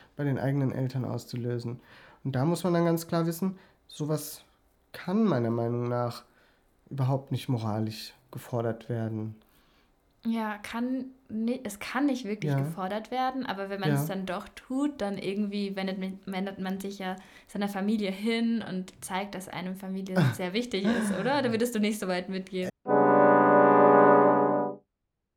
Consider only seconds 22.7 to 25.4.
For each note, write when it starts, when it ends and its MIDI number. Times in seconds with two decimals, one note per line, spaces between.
22.89 24.71 49
22.89 24.71 55
22.89 24.71 56
22.89 24.71 59
22.89 24.71 62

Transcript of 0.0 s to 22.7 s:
bei den eigenen Eltern auszulösen. Und da muss man dann ganz klar wissen, sowas kann meiner Meinung nach überhaupt nicht moralisch gefordert werden. Ja, kann nicht, es kann nicht wirklich ja. gefordert werden, aber wenn man ja. es dann doch tut, dann irgendwie wendet, wendet man sich ja seiner Familie hin und zeigt, dass einem Familie sehr wichtig ist, oder? Da würdest du nicht so weit mitgehen?